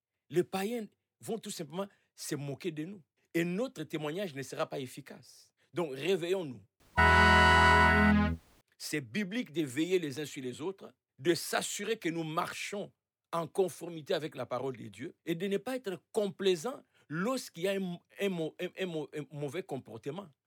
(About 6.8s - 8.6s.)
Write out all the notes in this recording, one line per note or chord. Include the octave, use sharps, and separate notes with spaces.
E2 F#3 G#3 E5 F#5 A#5 B5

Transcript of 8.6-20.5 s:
C'est biblique de veiller les uns sur les autres, de s'assurer que nous marchons en conformité avec la parole de Dieu et de ne pas être complaisant lorsqu'il y a un, mauvais comportement